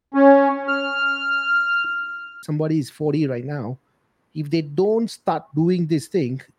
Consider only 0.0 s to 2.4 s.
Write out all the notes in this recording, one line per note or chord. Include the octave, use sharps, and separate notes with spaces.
C#4
F6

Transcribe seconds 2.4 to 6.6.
somebody is 40 right now, if they don't start doing this thing,